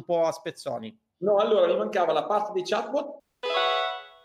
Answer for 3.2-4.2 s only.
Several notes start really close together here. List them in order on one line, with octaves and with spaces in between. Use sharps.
B4 G#4 E5 C#5 F#5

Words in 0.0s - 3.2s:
po' a spezzoni? No, allora mi mancava la parte dei chatbot,